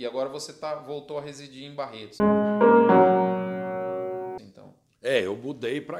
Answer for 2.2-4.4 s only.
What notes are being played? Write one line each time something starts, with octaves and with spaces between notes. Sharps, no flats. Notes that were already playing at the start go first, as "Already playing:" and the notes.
Already playing: G#3
A#3
F#3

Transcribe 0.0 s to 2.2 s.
agora você tá, voltou a residir em Barretos,